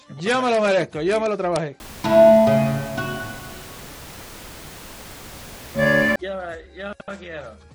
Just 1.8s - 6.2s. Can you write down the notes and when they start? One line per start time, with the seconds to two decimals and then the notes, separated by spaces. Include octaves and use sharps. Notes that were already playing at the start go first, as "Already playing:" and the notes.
2.04 D3 A3 E4
2.47 C#3
2.97 F#4
5.76 D2 C#5 D5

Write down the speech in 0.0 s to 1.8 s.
Yo me lo merezco, yo me lo trabajé.